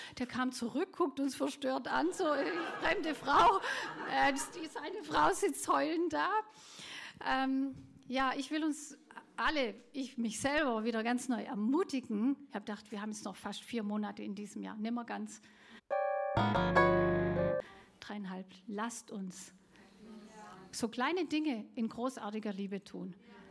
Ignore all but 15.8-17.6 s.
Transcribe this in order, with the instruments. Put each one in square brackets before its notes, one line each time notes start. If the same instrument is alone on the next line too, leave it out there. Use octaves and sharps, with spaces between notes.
[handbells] C#5 D5 G5
[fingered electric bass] A2 G3 G#3 [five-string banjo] A#3 B3
[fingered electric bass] G1 F3 [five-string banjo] A#3 B3 [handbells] C#5
[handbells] F4 D#5 G#6 [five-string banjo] F#4 B4 C#5
[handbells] C5 D5